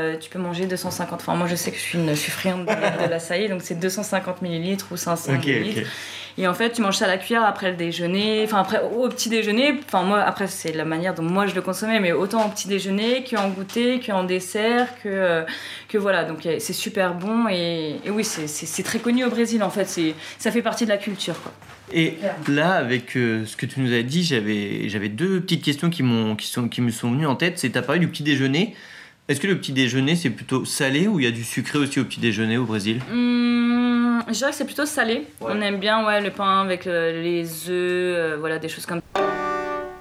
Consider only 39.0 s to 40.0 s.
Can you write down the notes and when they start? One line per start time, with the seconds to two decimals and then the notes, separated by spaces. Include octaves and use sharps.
39.15 D#3 G3 D4 F#4 G4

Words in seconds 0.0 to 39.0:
tu peux manger 250. Enfin, moi, je sais que je suis, une, je suis friande de, de l'açaï, donc c'est 250 millilitres ou 500 Ok, millilitres. ok. Et en fait, tu manges ça à la cuillère après le déjeuner, enfin après au petit déjeuner. Enfin moi, après c'est la manière dont moi je le consommais, mais autant au petit déjeuner qu'en goûter, qu'en dessert, que euh, que voilà. Donc euh, c'est super bon et, et oui, c'est- très connu au Brésil en fait. C'est ça fait partie de la culture. Quoi. Et là, avec euh, ce que tu nous as dit, j'avais j'avais deux petites questions qui, m'ont qui, sont, qui me sont venues en tête. C'est, t'as parlé du petit déjeuner. Est-ce que le petit déjeuner, c'est plutôt salé ou il y a du sucré aussi au petit déjeuner au Brésil? Je dirais que c'est plutôt salé. Ouais. On aime bien ouais le pain avec euh, les œufs, euh, voilà des choses comme